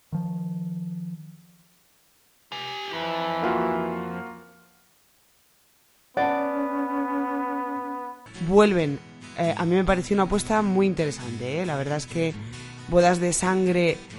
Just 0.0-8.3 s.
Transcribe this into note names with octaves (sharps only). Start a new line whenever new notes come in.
D#3 F3
G4 G#5
F2 E3
A#3 F4 F#4
B3 C#4 D5 F#5 A5